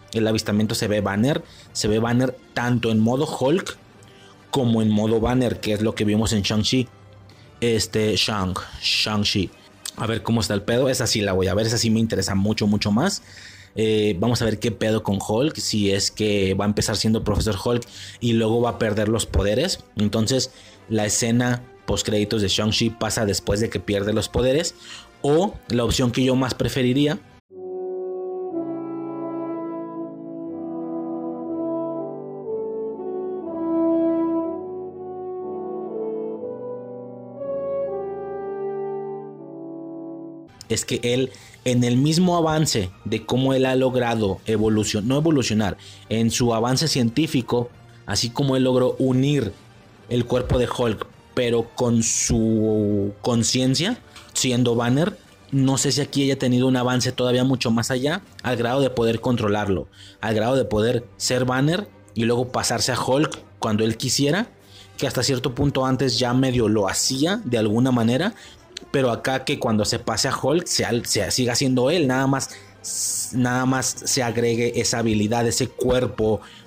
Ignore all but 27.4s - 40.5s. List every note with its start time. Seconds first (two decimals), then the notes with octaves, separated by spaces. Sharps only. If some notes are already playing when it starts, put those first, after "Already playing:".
27.51 G2 F#3 C#4 F#4
28.50 C#3 G3 C#4 E4
29.48 C#3 E3 A3 C#4
29.98 E4
30.48 G2 E3 B3
31.46 D3 G3 B3 E4
31.95 G4
32.44 G2 E3 A3 C#4 A4
32.94 F#4
33.43 E2 C#3 G3 E4
34.42 F#2 D3 A3 C#4 F#4
34.91 F#4
35.40 G2 E3 A3 D4
35.90 A4
36.39 B2 G3 C#4 B4
37.37 E2 C#3 F#3 C#5
37.87 G4
38.36 D3 A3 D4
39.35 D3 F#3 C#4 E4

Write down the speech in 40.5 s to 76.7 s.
es que él en el mismo avance de cómo él ha logrado evolucionar, no evolucionar, en su avance científico, así como él logró unir el cuerpo de Hulk, pero con su conciencia, siendo Banner, no sé si aquí haya tenido un avance todavía mucho más allá, al grado de poder controlarlo, al grado de poder ser Banner y luego pasarse a Hulk cuando él quisiera, que hasta cierto punto antes ya medio lo hacía de alguna manera, pero acá que cuando se pase a Hulk se, se siga siendo él, nada más, nada más se agregue esa habilidad, ese cuerpo,